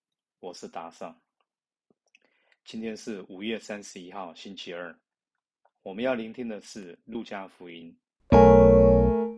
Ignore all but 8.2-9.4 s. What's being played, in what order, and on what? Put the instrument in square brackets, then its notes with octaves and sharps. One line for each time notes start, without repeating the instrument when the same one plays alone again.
[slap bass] B1 [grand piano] A3 A#4 G#5 [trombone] C#5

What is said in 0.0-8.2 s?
我是达尚。今天是五月三十一号，星期二。我们要聆听的是《路加福音》